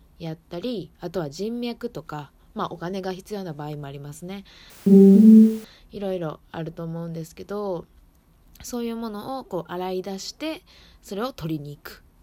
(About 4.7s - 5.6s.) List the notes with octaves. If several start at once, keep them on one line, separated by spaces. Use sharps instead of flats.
G3
A3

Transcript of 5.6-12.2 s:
いろいろあると思うんですけど、そういうものをこう洗い出して、それを取りに行く